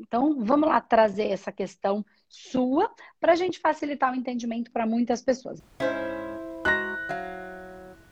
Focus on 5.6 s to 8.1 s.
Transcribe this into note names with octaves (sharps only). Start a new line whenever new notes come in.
G#2 C#4 E4 C5
G#3 F#4 A#5 F#6 A#6
F#3 F5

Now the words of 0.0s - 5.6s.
Então, vamos lá trazer essa questão sua para a gente facilitar o entendimento para muitas pessoas.